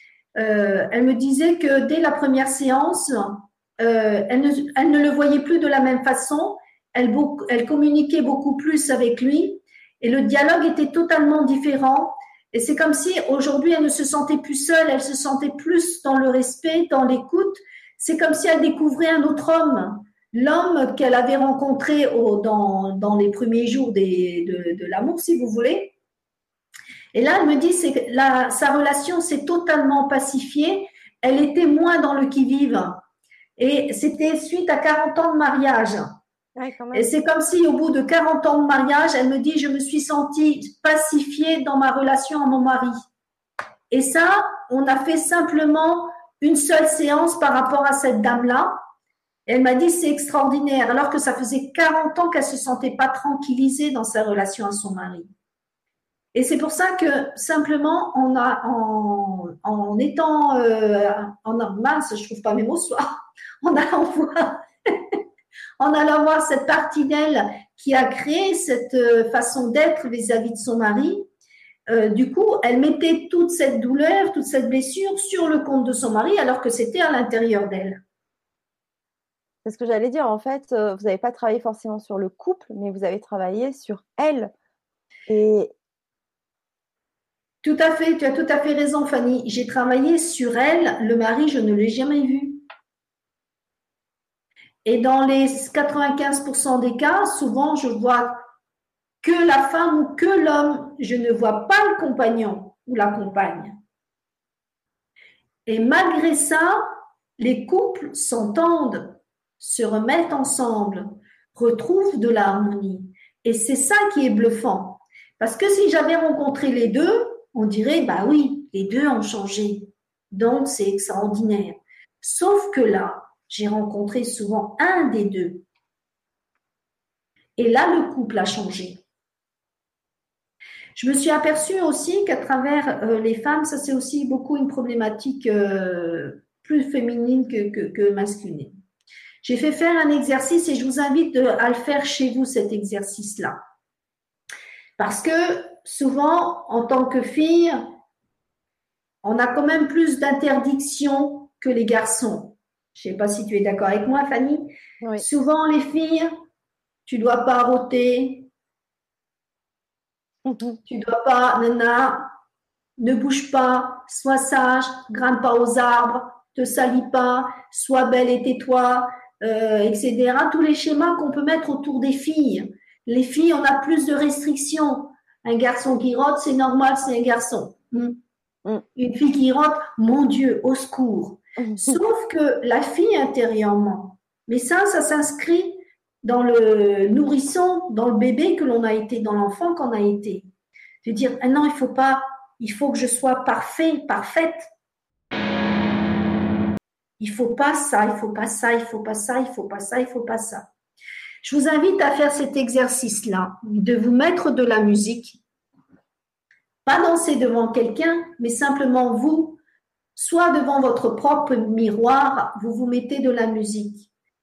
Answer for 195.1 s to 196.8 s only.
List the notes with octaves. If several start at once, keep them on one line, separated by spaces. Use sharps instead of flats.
F2 A2 G#3 A#4 C#5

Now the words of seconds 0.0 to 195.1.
Euh, elle me disait que dès la première séance, euh, elle, ne, elle, ne, le voyait plus de la même façon. Elle, elle communiquait beaucoup plus avec lui. Et le dialogue était totalement différent. Et c'est comme si aujourd'hui, elle ne se sentait plus seule, elle se sentait plus dans le respect, dans l'écoute. C'est comme si elle découvrait un autre homme l'homme qu'elle avait rencontré dans, dans, les premiers jours des, de, de l'amour, si vous voulez. Et là, elle me dit, c'est que sa relation s'est totalement pacifiée. Elle était moins dans le qui-vive. Et c'était suite à 40 ans de mariage. Et c'est comme si au bout de 40 ans de mariage, elle me dit, je me suis sentie pacifiée dans ma relation à mon mari. Et ça, on a fait simplement une seule séance par rapport à cette dame-là. Elle m'a dit, c'est extraordinaire, alors que ça faisait 40 ans qu'elle se sentait pas tranquillisée dans sa relation à son mari. Et c'est pour ça que simplement, en, en étant euh, en mince, je trouve pas mes mots, en allant voir, en allant voir cette partie d'elle qui a créé cette euh, façon d'être vis-à-vis de son mari, euh, du coup, elle mettait toute cette douleur, toute cette blessure sur le compte de son mari, alors que c'était à l'intérieur d'elle. C'est ce que j'allais dire. En fait, euh, vous n'avez pas travaillé forcément sur le couple, mais vous avez travaillé sur elle. Et tout à fait, tu as tout à fait raison, Fanny. J'ai travaillé sur elle. Le mari, je ne l'ai jamais vu. Et dans les 95% des cas, souvent, je vois que la femme ou que l'homme. Je ne vois pas le compagnon ou la compagne. Et malgré ça, les couples s'entendent, se remettent ensemble, retrouvent de l'harmonie. Et c'est ça qui est bluffant. Parce que si j'avais rencontré les deux, on dirait, bah oui, les deux ont changé. Donc, c'est extraordinaire. Sauf que là, j'ai rencontré souvent un des deux. Et là, le couple a changé. Je me suis aperçue aussi qu'à travers euh, les femmes, ça c'est aussi beaucoup une problématique euh, plus féminine que, masculine. J'ai fait faire un exercice et je vous invite à le faire chez vous, cet exercice-là. Parce que souvent, en tant que fille, on a quand même plus d'interdictions que les garçons. Je ne sais pas si tu es d'accord avec moi, Fanny. Souvent, les filles, tu dois pas rôter, tu dois pas, nana, ne bouge pas, sois sage, grimpe pas aux arbres, te salis pas, sois belle et tais-toi, euh, etc. Tous les schémas qu'on peut mettre autour des filles. Les filles, on a plus de restrictions. Un garçon qui rote, c'est normal, c'est un garçon. Hmm. Hmm. Une fille qui rote, mon Dieu, au secours. Hmm. Sauf que la fille intérieurement, mais ça, ça s'inscrit dans le nourrisson, dans le bébé que l'on a été, dans l'enfant qu'on a été. De dire, ah non, il faut pas, il faut que je sois parfait, parfaite.